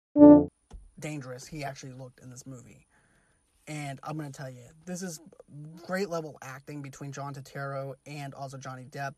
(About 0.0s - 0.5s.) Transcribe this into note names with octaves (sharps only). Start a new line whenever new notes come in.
F2 D3 D4